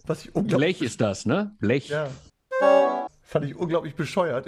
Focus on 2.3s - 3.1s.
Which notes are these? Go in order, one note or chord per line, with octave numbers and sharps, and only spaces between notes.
C5
G3 C#4 C#5
B3 E4